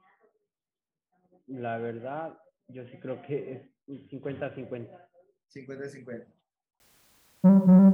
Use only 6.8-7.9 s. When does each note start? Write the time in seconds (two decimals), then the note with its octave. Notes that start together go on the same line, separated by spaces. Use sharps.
7.44 F#3
7.49 G3
7.67 F#3
7.79 G3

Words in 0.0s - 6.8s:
La verdad, yo sí creo que es 50-50. 50-50.